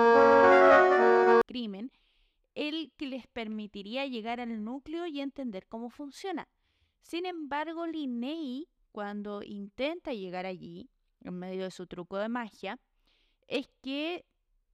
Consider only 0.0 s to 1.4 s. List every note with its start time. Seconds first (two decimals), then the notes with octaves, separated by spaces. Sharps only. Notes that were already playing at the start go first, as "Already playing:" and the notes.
Already playing: A#3
0.14 C#4
0.43 F#4
0.51 F5
0.61 E5
0.70 F#4 D#5
0.91 D5
0.98 A#3
1.26 A#3